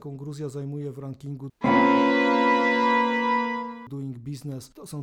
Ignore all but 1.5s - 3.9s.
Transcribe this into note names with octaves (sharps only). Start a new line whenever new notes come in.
A#3 C4 C#4 F4 B4 B5